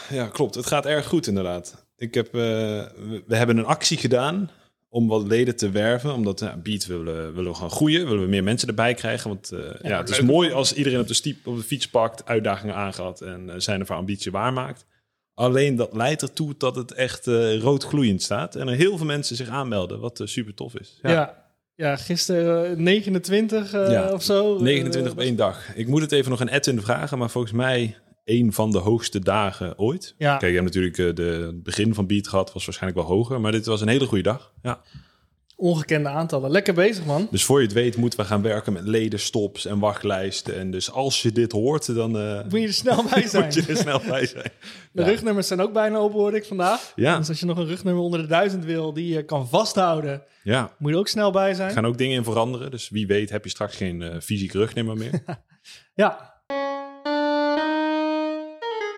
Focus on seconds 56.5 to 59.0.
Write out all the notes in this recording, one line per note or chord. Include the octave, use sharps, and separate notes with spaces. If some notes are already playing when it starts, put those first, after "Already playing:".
Already playing: C#4
D4
D#4
A#4
A4
G#4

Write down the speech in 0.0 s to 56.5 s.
ja, klopt. Het gaat erg goed inderdaad. Ik heb, eh, we, we hebben een actie gedaan om wat leden te werven. Omdat ja, Beat willen, willen we gaan groeien. Willen we meer mensen erbij krijgen. Want eh, ja, het is mooi als iedereen op de, stiep, op de fiets pakt, uitdagingen aangaat en eh, zijn of haar ambitie waarmaakt. Alleen dat leidt ertoe dat het echt eh, rood gloeiend staat. En er heel veel mensen zich aanmelden, wat super tof is. Ja. ja. gisteren eh, 29 eh, Ja, of zo. 29 Eh, op één dag. Ik moet het even nog aan Edwin vragen, maar volgens mij een van de hoogste dagen ooit. Ja. Kijk, je hebt natuurlijk eh, de begin van Beat gehad, was waarschijnlijk wel hoger, maar dit was een hele goede dag. Ja. Ongekende aantallen. Lekker bezig, man. Dus voor je het weet moeten we gaan werken met ledenstops en wachtlijsten. En dus als je dit hoort, dan eh, Moet je er snel bij zijn. moet je er snel bij zijn. De Ja. rugnummers zijn ook bijna open, hoorde ik vandaag. Ja. Dus als je nog een rugnummer onder de duizend wil die je kan vasthouden, Ja, moet je er ook snel bij zijn. er gaan ook dingen in veranderen. Dus wie weet heb je straks geen eh, fysiek rugnummer meer. Ja,